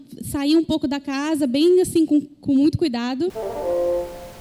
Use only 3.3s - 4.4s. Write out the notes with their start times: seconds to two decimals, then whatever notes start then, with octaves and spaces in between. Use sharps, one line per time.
3.35 A3
3.42 G3
3.49 A#3
3.55 D4
3.62 F3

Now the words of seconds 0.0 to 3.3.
saiu um pouco da casa, bem assim, com, com muito cuidado.